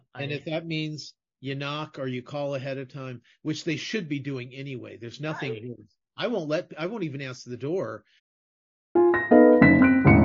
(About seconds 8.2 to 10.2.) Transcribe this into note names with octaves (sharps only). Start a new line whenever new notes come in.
F4 G#5
A#6
B3 D#4 A4 B4 D#5 F5
F#1 C#4 D#4 B6
C4 F#6 D7
E1 A1 C#7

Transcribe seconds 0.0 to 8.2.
And if that means you knock or you call ahead of time, which they should be doing anyway, there's nothing. Right. weird. I won't let, I won't even answer the door.